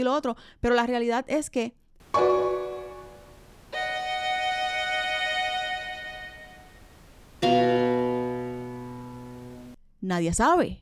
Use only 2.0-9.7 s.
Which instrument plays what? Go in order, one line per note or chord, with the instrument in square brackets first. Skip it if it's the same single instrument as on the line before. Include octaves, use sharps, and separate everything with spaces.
[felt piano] F#4 B4 D5 G#5 C#6
[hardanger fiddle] D#5 F#5
[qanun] B2 F5 A#5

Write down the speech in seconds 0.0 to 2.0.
y lo otro, pero la realidad es que